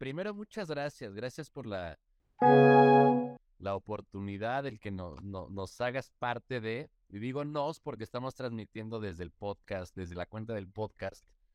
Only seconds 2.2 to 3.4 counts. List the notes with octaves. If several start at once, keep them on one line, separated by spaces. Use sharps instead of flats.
C#3 B3 G#5